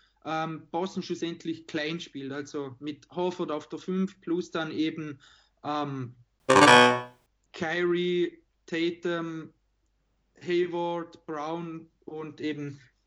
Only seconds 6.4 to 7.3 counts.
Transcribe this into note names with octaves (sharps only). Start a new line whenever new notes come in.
C3
G2
D3
B2